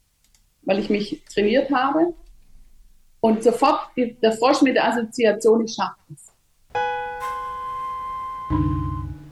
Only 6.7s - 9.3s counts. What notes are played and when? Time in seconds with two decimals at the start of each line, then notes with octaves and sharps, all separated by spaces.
6.75 B4 G#5
7.21 C6
8.50 C2 F#2 D3 D4 D#4